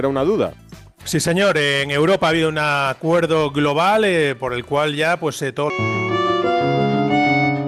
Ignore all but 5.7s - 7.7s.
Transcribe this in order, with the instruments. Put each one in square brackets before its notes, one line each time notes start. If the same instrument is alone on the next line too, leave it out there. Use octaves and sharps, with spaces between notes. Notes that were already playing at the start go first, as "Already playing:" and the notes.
Already playing: [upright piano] F#4 [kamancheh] C#5
[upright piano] A2
F#3
[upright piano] F4 [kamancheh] D5
[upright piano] F4
[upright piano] B3 [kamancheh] F5
[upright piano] C#3
G#3
D3
[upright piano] D4 [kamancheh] F#5
[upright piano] C#3
D4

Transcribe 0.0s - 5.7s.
era una duda. Sí, señor. En Europa ha habido un acuerdo global eh, por el cual ya pues eh, todos